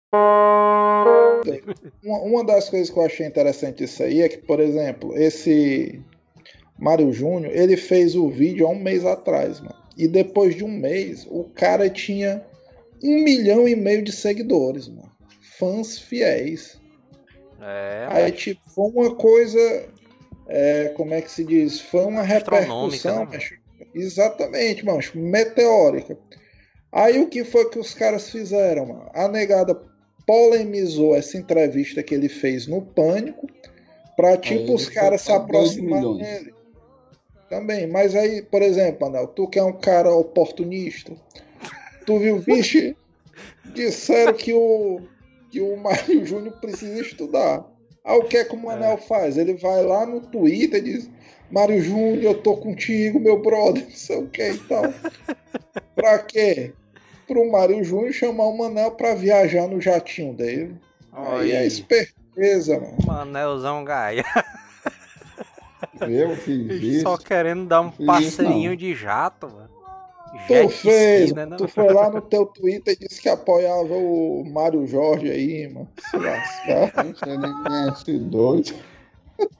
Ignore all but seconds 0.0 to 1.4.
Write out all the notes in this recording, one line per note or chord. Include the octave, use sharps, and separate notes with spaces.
G#3
A#3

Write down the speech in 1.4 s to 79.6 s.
né? velho, uma, uma das coisas que eu achei interessante disso aí é que, por exemplo, esse Mário Júnior, ele fez o vídeo há um mês atrás, mano. E depois de um mês, o cara tinha um milhão e meio de seguidores, mano. Fãs fiéis. É, Aí, mas- tipo, foi uma coisa. é, como é que se diz? Foi uma repercussão, né, macho, exatamente, mano, meteórica. Aí o que foi que os caras fizeram, mano? A negada polemizou essa entrevista que ele fez no Pânico pra, tipo, os caras se aproximarem dele. Também, mas aí, por exemplo, Anel, tu que é um cara oportunista, tu viu, vixe, disseram que o, que o Mário Júnior precisa estudar. Aí o que é que o Manel faz? Ele vai lá no Twitter e diz: Mário Júnior, eu tô contigo, meu brother, não sei o que e tal. pra quê? Pro Mário Júnior chamar o Manel pra viajar no jatinho dele. Aí é esperteza, mano. Manelzão Gaia. Eu fiz isso. Só querendo dar um não. de jato, mano. Tu fez, né, não? tu foi lá no teu Twitter e disse que apoiava o Mário Jorge aí, mano. Se lascar. Você nem conhece doido.